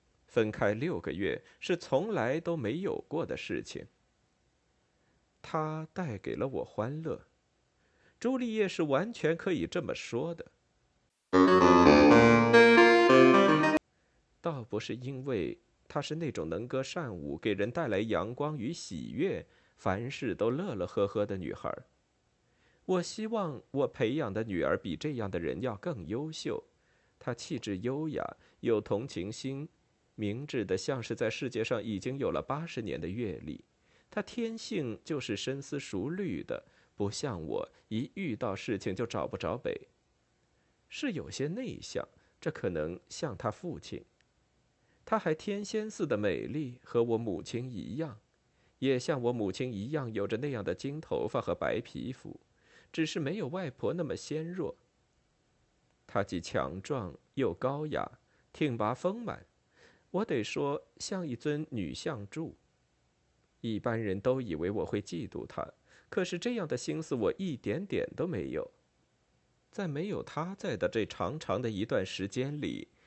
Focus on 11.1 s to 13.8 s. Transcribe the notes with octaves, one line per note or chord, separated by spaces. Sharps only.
F#2
F#3
F2
D2
A#2
A#3
F4
C3
G3
D#3
D#4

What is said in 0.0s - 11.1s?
分开六个月是从来都没有过的事情。他带给了我欢乐，朱丽叶是完全可以这么说的。